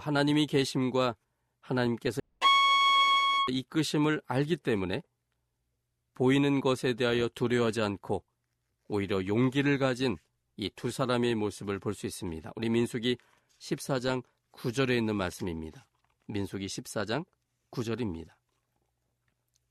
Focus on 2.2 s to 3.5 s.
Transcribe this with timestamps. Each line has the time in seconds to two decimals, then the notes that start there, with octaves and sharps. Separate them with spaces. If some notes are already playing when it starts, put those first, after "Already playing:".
2.41 C#6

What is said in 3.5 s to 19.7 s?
이끄심을 알기 때문에 보이는 것에 대하여 두려워하지 않고 오히려 용기를 가진 이두 사람의 모습을 볼수 있습니다. 우리 민숙이 14장 9절에 있는 말씀입니다. 민숙이 14장 9절입니다.